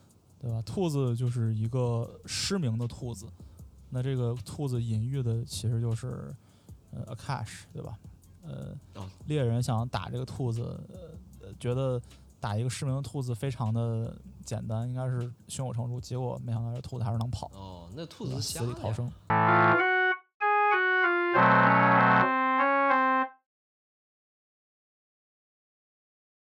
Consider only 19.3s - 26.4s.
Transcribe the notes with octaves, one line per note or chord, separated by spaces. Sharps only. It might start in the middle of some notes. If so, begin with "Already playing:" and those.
Already playing: A2 E3 A3
F4 F5
F#4 F#5
G#4 G#5
F#4 F#5
F4 F5
B2 F#3 A3 C4 C5
C#4 C#5
C4 C5
C#4 C#5
C4 C5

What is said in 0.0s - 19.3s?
对吧？兔子就是一个失明的兔子，那这个兔子隐喻的其实就是 呃 Akash，对吧？呃哦，猎人想打这个兔子，呃，觉得打一个失明的兔子非常的简单，应该是胸有成竹，结果没想到这兔子还是能跑，哦，那兔子是瞎死里逃生。